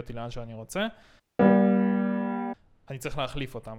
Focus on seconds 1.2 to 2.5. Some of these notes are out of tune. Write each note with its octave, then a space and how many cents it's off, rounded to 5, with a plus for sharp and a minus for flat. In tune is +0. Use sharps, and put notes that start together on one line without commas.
G3 +0 A#3 +45